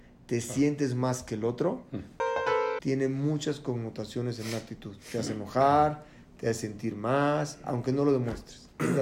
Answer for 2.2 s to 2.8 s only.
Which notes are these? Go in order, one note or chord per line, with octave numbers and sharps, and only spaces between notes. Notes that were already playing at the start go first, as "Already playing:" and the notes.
Already playing: A#4 C5
C5
A4 B4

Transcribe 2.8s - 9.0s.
tiene muchas connotaciones en la actitud. Te hace enojar, te hace sentir más, aunque no lo demuestres.